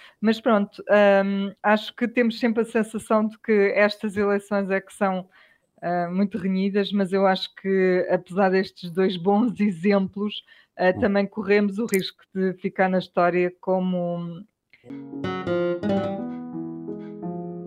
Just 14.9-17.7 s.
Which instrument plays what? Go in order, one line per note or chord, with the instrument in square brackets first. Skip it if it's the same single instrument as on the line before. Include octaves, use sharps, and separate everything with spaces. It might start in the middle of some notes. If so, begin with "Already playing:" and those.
Already playing: [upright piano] C#3 A#3
C#3
[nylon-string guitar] F#3
[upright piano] E3 [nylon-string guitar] F3
[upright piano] E3 [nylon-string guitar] G#3
[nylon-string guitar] G3
F#3
G3
[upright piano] B3
E3
G#3
F3